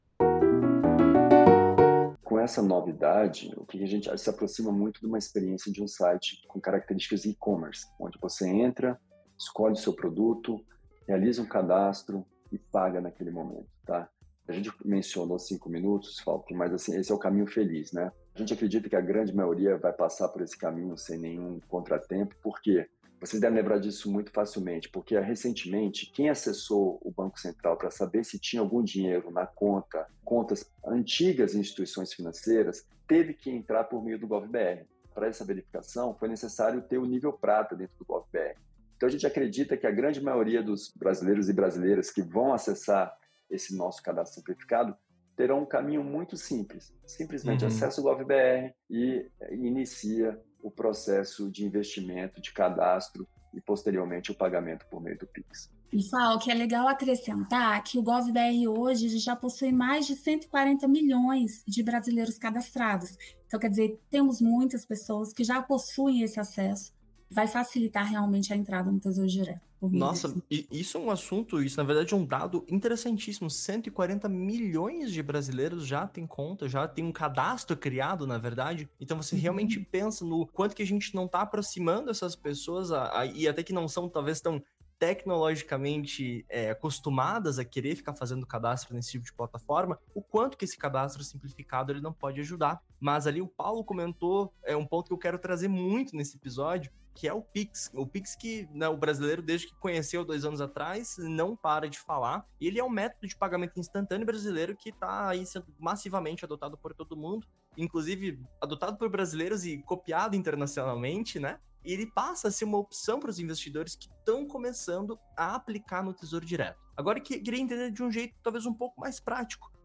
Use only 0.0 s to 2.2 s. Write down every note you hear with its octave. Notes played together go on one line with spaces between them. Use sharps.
E2 F#4 A#4
E4 G4
B2
C#4 E4
E2 B3 D4
C#4 E4
B2 D4 F#4
D4 F#4
G2 F#4 A#4
D3 F#4 A#4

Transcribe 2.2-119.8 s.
Com essa novidade, o que a gente se aproxima muito de uma experiência de um site com características e-commerce, onde você entra, escolhe o seu produto, realiza um cadastro e paga naquele momento, tá? A gente mencionou cinco minutos, Falk, mas assim, esse é o caminho feliz, né? A gente acredita que a grande maioria vai passar por esse caminho sem nenhum contratempo, por quê? Vocês devem lembrar disso muito facilmente, porque recentemente, quem acessou o Banco Central para saber se tinha algum dinheiro na conta, contas antigas instituições financeiras, teve que entrar por meio do GovBR. Para essa verificação, foi necessário ter o nível prata dentro do GovBR. Então, a gente acredita que a grande maioria dos brasileiros e brasileiras que vão acessar esse nosso cadastro simplificado terão um caminho muito simples. Simplesmente uhum. acessa o GovBR e inicia o processo de investimento, de cadastro e posteriormente o pagamento por meio do Pix. E Fal, que é legal acrescentar que o GovBR hoje já possui mais de 140 milhões de brasileiros cadastrados. Então, quer dizer, temos muitas pessoas que já possuem esse acesso vai facilitar realmente a entrada no Tesouro Direto. Nossa, assim. isso é um assunto, isso na verdade é um dado interessantíssimo. 140 milhões de brasileiros já têm conta, já tem um cadastro criado, na verdade. Então você uhum. realmente pensa no quanto que a gente não está aproximando essas pessoas a, a, e até que não são talvez tão tecnologicamente é, acostumadas a querer ficar fazendo cadastro nesse tipo de plataforma, o quanto que esse cadastro simplificado ele não pode ajudar. Mas ali o Paulo comentou, é um ponto que eu quero trazer muito nesse episódio, que é o Pix. O Pix que né, o brasileiro, desde que conheceu dois anos atrás, não para de falar. E ele é um método de pagamento instantâneo brasileiro que está aí sendo massivamente adotado por todo mundo, inclusive adotado por brasileiros e copiado internacionalmente, né? E ele passa a ser uma opção para os investidores que estão começando a aplicar no Tesouro Direto. Agora, eu queria entender de um jeito talvez um pouco mais prático.